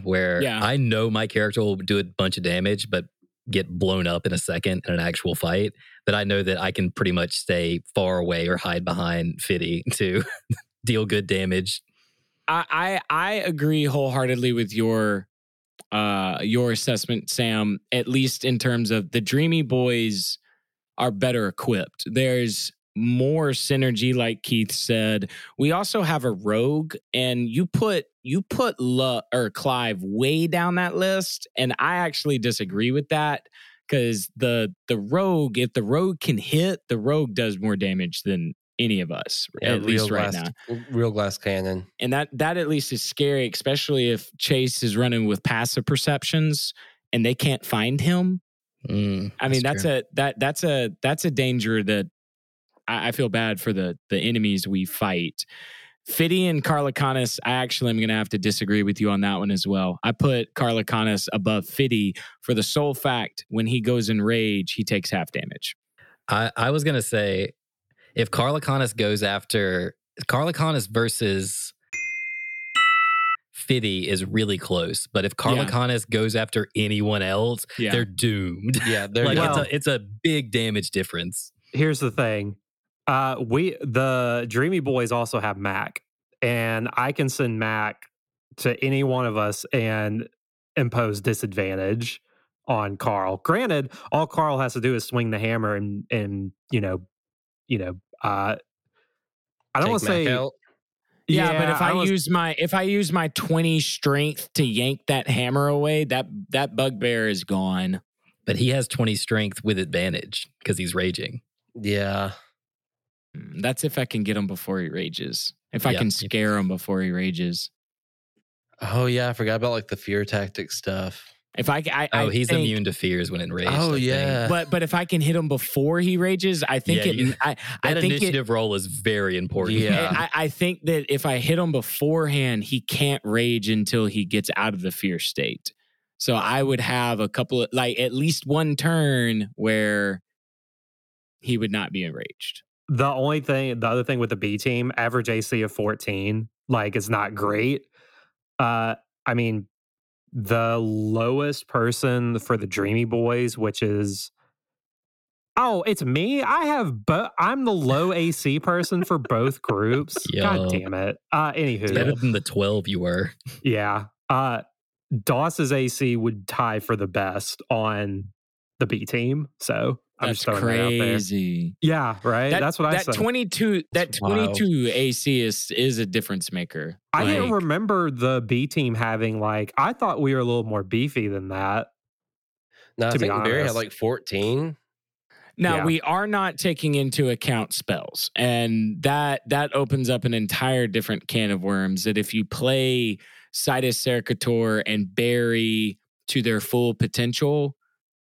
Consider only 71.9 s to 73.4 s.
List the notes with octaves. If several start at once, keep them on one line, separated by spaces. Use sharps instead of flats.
C7 D#7
E6 B6 E7 F#7